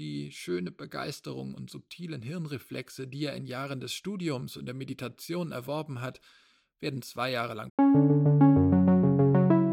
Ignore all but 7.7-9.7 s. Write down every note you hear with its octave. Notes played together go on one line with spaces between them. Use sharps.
C#4
D3
D3
D3
C#4
F#2
F#3
F#3
C#3
C#3
F#3
E4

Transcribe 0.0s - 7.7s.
die schöne Begeisterung und subtilen Hirnreflexe, die er in Jahren des Studiums und der Meditation erworben hat, werden zwei Jahre lang